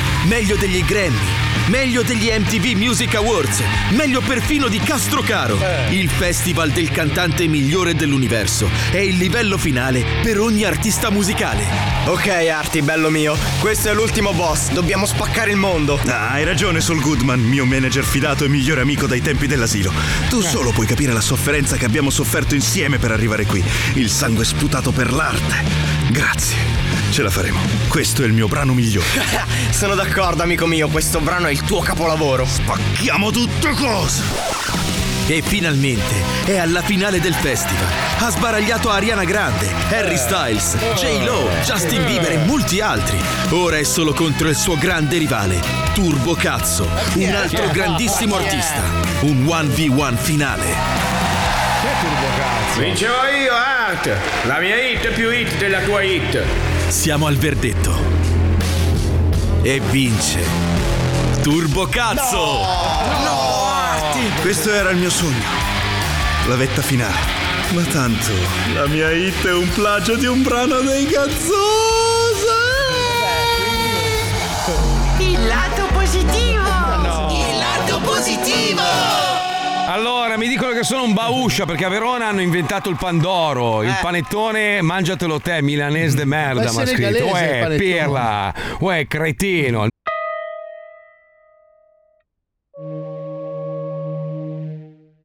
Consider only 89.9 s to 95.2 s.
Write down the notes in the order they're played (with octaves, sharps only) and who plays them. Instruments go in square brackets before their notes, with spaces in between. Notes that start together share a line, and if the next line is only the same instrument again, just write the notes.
[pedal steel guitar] D#5 E5 D#6
[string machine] D#3 [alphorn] C#5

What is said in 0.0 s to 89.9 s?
Meglio degli Grammy, meglio degli MTV Music Awards, meglio perfino di Castrocaro. Il festival del cantante migliore dell'universo è il livello finale per ogni artista musicale. Ok, Arti, bello mio. Questo è l'ultimo boss. Dobbiamo spaccare il mondo. Ah, hai ragione, Sol Goodman, mio manager fidato e migliore amico dai tempi dell'asilo. Tu solo puoi capire la sofferenza che abbiamo sofferto insieme per arrivare qui. Il sangue sputato per l'arte. Grazie. Ce la faremo. Questo è il mio brano migliore. Sono d'accordo, amico mio. Questo brano è il tuo capolavoro. Spacchiamo tutto cosa! E finalmente è alla finale del festival. Ha sbaragliato Ariana Grande, Harry Styles, J-Lo, Justin Bieber e molti altri. Ora è solo contro il suo grande rivale, Turbo Cazzo, un altro grandissimo artista. Un 1v1 finale. Vincerò io, Art! La mia hit è più hit della tua hit. Siamo al verdetto. E vince Turbo Cazzo! No, Arti! Questo era il mio sogno. La vetta finale. Ma tanto, la mia hit è un plagio di un brano dei Gazzosa! Il lato positivo. Il lato positivo. Allora, mi dicono che sono un bauscia perché a Verona hanno inventato il Pandoro, il panettone mangiatelo te, milanese de merda, Ma è mi ha scritto. Uè, pirla, uè, cretino.